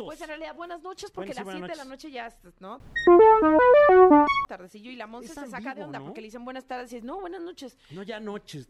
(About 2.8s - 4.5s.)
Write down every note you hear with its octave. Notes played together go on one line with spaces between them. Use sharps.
A#6
F4
A4
D#4
B4
D5
F#4
D4
C#6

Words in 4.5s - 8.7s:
Tardecillo y la Monse Es se saca de onda ¿no? porque le dicen buenas tardes y es, no, buenas noches. No, ya noches.